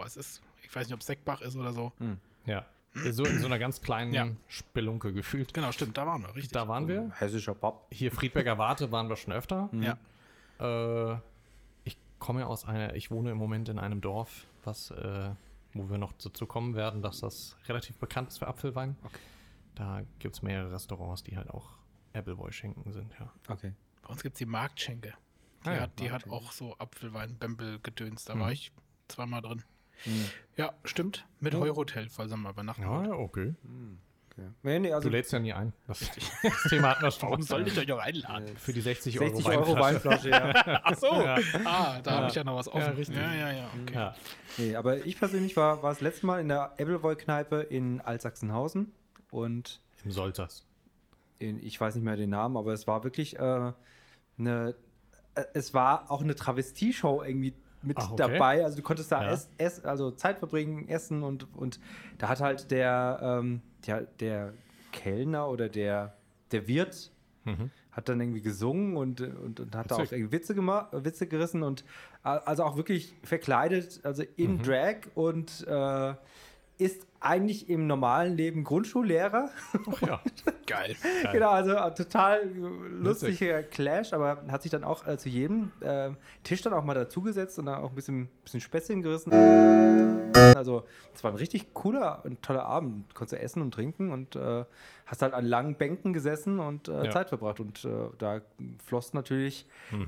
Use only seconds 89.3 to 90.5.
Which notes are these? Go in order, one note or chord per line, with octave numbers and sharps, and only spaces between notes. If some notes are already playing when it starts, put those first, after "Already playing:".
Already playing: A2 F#3
B2 D#5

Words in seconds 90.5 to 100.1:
Also es war ein richtig cooler und toller Abend. Konntest du essen und trinken und äh, hast halt an langen Bänken gesessen und äh, Ja. Zeit verbracht. Und äh, da floss natürlich Mhm.